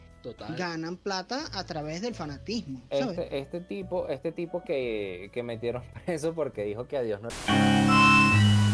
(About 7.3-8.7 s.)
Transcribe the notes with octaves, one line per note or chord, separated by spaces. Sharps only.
G#2 C#3 F#4 G5
C6 E6 E7
G#2 B5